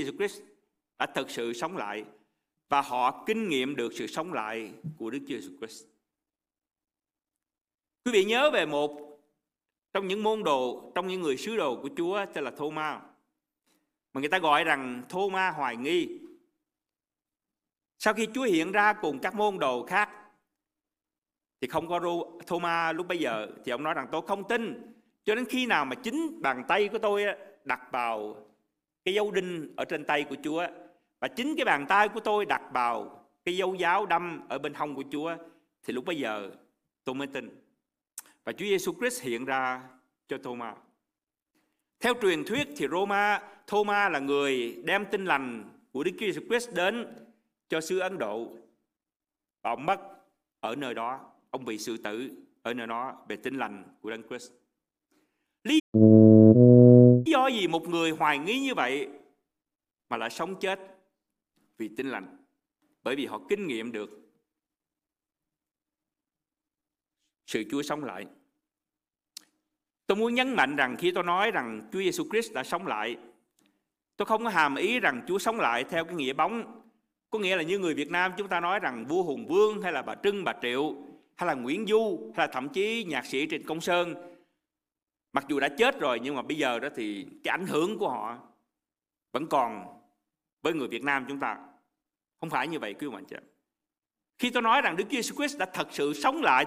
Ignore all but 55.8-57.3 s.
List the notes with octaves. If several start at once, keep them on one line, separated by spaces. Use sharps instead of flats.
A2
B2